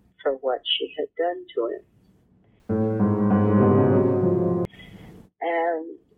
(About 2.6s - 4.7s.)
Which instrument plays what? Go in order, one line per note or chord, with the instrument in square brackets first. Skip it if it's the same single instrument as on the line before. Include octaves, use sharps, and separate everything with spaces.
[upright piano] A2
G#2
G#2
A2
C3
B2
C3
C#3
F#3
F3